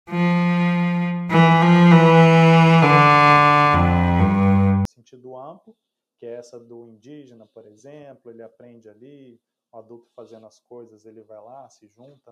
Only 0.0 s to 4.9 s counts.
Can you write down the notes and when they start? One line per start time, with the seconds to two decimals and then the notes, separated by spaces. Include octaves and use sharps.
0.10 F3
1.31 E3
1.62 F3
1.92 E3
2.83 D3
3.74 F2
4.19 G2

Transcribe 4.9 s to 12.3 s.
sentido amplo, que é essa do indígena, por exemplo, ele aprende ali, o adulto fazendo as coisas, ele vai lá, se junta,